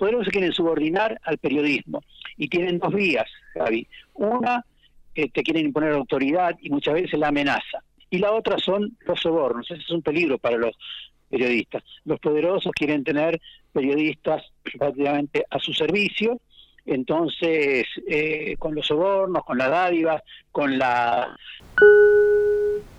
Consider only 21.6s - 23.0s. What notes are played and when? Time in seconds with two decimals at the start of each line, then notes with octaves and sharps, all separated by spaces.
21.78 G#4 F#6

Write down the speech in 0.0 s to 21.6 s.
poderosos quieren subordinar al periodismo y tienen dos vías, Javi. Una, que te quieren imponer autoridad y muchas veces la amenaza. Y la otra son los sobornos. Ese es un peligro para los periodistas. Los poderosos quieren tener periodistas prácticamente a su servicio. Entonces, eh, con los sobornos, con las dádivas, con la